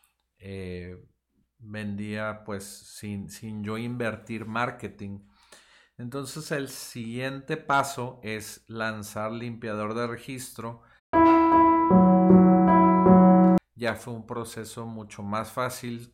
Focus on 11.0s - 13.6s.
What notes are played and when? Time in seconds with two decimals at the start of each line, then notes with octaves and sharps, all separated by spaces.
11.13 E4
11.52 E4
11.90 F#3
12.30 F#3
12.68 E4
13.06 F#3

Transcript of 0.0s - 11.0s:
eh, vendía pues sin, sin yo invertir marketing. Entonces el siguiente paso es lanzar limpiador de registro.